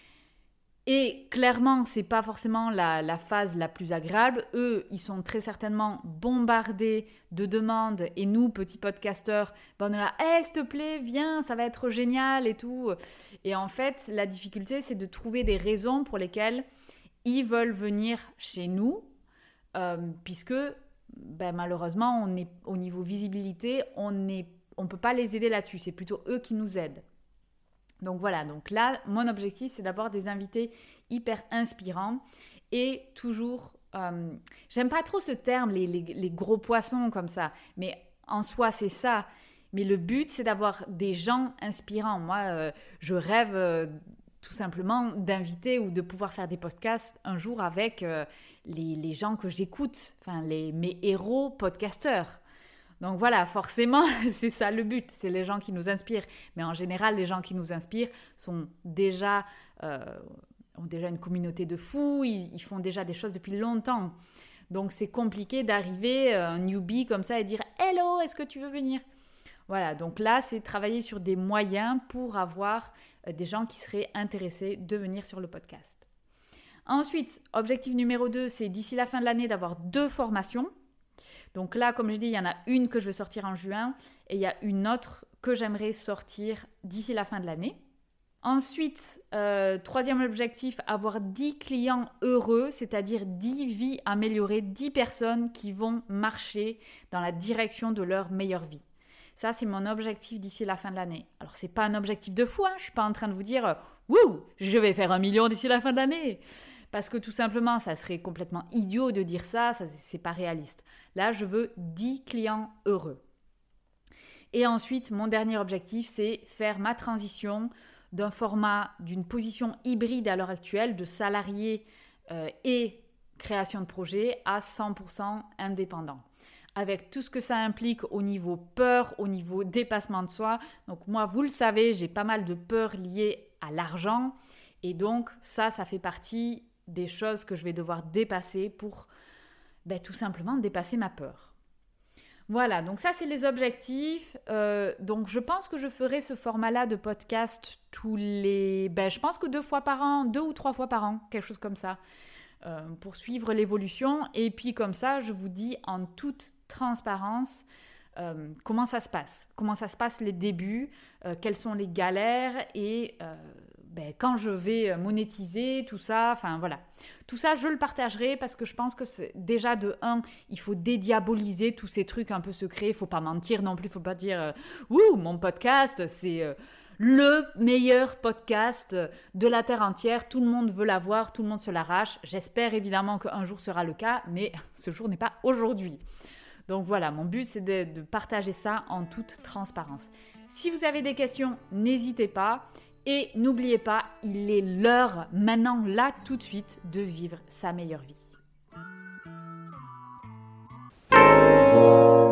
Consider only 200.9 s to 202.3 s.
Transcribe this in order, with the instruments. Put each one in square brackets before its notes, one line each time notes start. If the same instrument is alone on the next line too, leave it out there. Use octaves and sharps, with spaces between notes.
[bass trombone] G#1 [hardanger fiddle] C#4 [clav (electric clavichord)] A4 A#4 C5
[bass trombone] A#2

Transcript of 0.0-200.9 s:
Et clairement, c'est pas forcément la, phase la plus agréable. Eux, ils sont très certainement bombardés de demandes. Et nous, petits podcasteurs, ben on est là, hey, s'il te plaît, viens, ça va être génial et tout. Et en fait, la difficulté, c'est de trouver des raisons pour lesquelles ils veulent venir chez nous, euh, puisque ben, malheureusement, on est au niveau visibilité, on ne on peut pas les aider là-dessus. C'est plutôt eux qui nous aident. Donc voilà, donc là, mon objectif, c'est d'avoir des invités hyper inspirants et toujours... Euh, j'aime pas trop ce terme, les, gros poissons comme ça, mais en soi, c'est ça. Mais le but, c'est d'avoir des gens inspirants. Moi, euh, je rêve euh, tout simplement d'inviter ou de pouvoir faire des podcasts un jour avec les, gens que j'écoute, enfin les, mes héros podcasteurs. Donc voilà, forcément, c'est ça le but, c'est les gens qui nous inspirent. Mais en général, les gens qui nous inspirent sont déjà, euh, ont déjà une communauté de fous, ils, font déjà des choses depuis longtemps. Donc c'est compliqué d'arriver, euh, un newbie comme ça, et dire Hello, est-ce que tu veux venir? Voilà, donc là, c'est travailler sur des moyens pour avoir euh, des gens qui seraient intéressés de venir sur le podcast. Ensuite, objectif numéro 2, c'est d'ici la fin de l'année d'avoir deux formations. Donc là, comme je dis, il y en a une que je vais sortir en juin et il y a une autre que j'aimerais sortir d'ici la fin de l'année. Ensuite, euh, troisième objectif, avoir 10 clients heureux, c'est-à-dire 10 vies améliorées, 10 personnes qui vont marcher dans la direction de leur meilleure vie. Ça, c'est mon objectif d'ici la fin de l'année. Alors, c'est pas un objectif de fou, hein. je suis pas en train de vous dire, wouh, je vais faire un million d'ici la fin de l'année. Parce que tout simplement, ça serait complètement idiot de dire ça, ça c'est pas réaliste. Là, je veux 10 clients heureux. Et ensuite, mon dernier objectif, c'est faire ma transition d'un format, d'une position hybride à l'heure actuelle, de salarié euh, et création de projet, à 100% indépendant. Avec tout ce que ça implique au niveau peur, au niveau dépassement de soi. Donc moi, vous le savez, j'ai pas mal de peurs liées à l'argent. Et donc ça, ça fait partie des choses que je vais devoir dépasser pour ben, tout simplement dépasser ma peur. Voilà, donc ça c'est les objectifs. Euh, donc je pense que je ferai ce format-là de podcast tous les... Ben, je pense que deux fois par an, deux ou trois fois par an, quelque chose comme ça, euh, pour suivre l'évolution. Et puis comme ça, je vous dis en toute transparence euh, comment ça se passe, comment ça se passe les débuts, euh, quelles sont les galères? Et euh, ben, quand je vais monétiser tout ça, enfin voilà. Tout ça, je le partagerai parce que je pense que c'est déjà de un, il faut dédiaboliser tous ces trucs un peu secrets, il faut pas mentir non plus, il faut pas dire ouh mon podcast c'est le meilleur podcast de la terre entière, tout le monde veut l'avoir, tout le monde se l'arrache. J'espère évidemment qu'un jour sera le cas, mais ce jour n'est pas aujourd'hui. Donc voilà, mon but c'est de, partager ça en toute transparence. Si vous avez des questions, n'hésitez pas. Et n'oubliez pas, il est l'heure maintenant, là, tout de suite, de vivre sa meilleure vie.